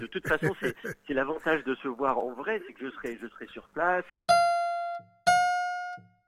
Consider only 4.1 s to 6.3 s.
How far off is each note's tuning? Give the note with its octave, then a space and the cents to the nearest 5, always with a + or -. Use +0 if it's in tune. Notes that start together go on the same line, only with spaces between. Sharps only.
F5 -20
F5 +45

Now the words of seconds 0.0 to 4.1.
De toute façon, c'est l'avantage de se voir en vrai, c'est que je serai, je serai sur place